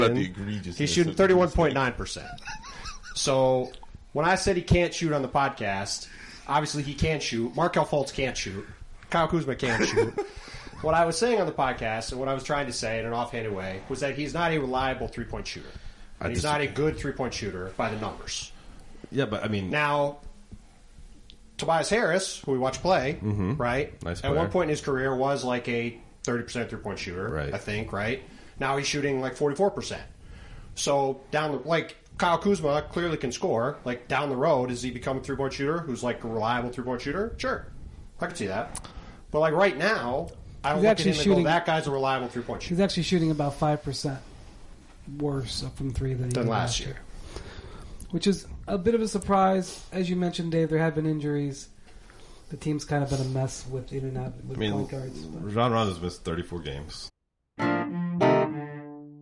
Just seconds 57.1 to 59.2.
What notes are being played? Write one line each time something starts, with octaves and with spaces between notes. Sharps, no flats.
A2 F3 A#3 D4
F3
C3 D#3 F3 A3 D#4 G4
D3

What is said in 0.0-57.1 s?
What the egregiousness he's shooting thirty one point nine percent. So when I said he can't shoot on the podcast, obviously he can't shoot. Markelle Fultz can't shoot. Kyle Kuzma can't shoot. what I was saying on the podcast and what I was trying to say in an offhanded way was that he's not a reliable three point shooter. And he's not a good three point shooter by the numbers. yeah, but I mean, Now, Tobias Harris, who we watch play, right? Mm-hmm. Nice At one point in his career was like a 30% three point shooter, Right. I think, right? Now he's shooting like 44%. So down the, like, Kyle Kuzma clearly can score. Like, down the road, does he become a three point shooter who's like a reliable three point shooter? Sure. I can see that. But like right now, I don't He's look at actually him and shooting- go, that guy's a reliable three point shooter. He's actually shooting about five percent worse up from three than he Than did last year. which is a bit of a surprise. As you mentioned, Dave, there have been injuries. The team's kind of been a mess with in and out with I mean, point guards. but- Rajon Rondo's missed 34 games.